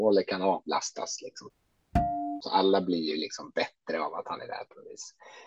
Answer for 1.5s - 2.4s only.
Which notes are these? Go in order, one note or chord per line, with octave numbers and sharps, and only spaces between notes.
D4 F5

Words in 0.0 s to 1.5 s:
Waller kan avlastas. Liksom.